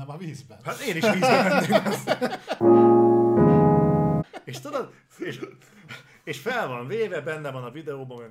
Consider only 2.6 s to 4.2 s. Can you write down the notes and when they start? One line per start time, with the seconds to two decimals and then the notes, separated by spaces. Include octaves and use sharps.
2.61 A#2 G#3 C#4 G#4
3.36 F1 D#2 C#3 G#3 B3